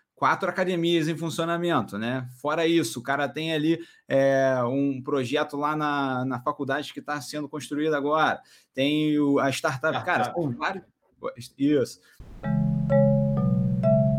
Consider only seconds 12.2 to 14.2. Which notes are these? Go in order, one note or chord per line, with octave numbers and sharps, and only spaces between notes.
C#3 E3 G#3
C#3 G#3 C#5
B2 F#3
C#3 G#3 E5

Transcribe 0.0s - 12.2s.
quatro academias em funcionamento, né? Fora isso, o cara tem ali é, um projeto lá na, na faculdade que está sendo construído agora, tem o, a startup, cara, são vários. Isso.